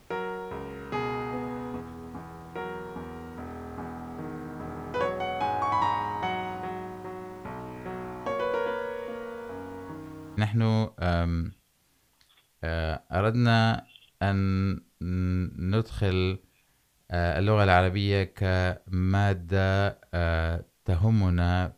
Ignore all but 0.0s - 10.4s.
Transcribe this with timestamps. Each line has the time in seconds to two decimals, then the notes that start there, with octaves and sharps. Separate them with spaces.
0.10 F#3 A#4
0.51 C#2
0.92 B2 G#4
1.33 B3
1.74 E2
2.15 E2
2.56 F#3 A#4
2.96 E2
3.37 E1
3.78 E2
4.18 D#3
4.60 E1
4.94 B4
5.00 F#3 C#5
5.20 F#5
5.41 G#2 G#5
5.62 C#6
5.72 B5
5.82 G#2 A#5
6.22 F#3 F#5
6.63 F#3
7.04 F#3
7.45 B1
7.86 F#3
8.26 A#3 C#5
8.40 B4
8.54 A#4
8.66 A#3 B4
9.08 A#3
9.49 F#2
9.89 D#3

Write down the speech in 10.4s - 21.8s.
نحن أردنا أن ندخل اللغة العربية كمادة تهمنا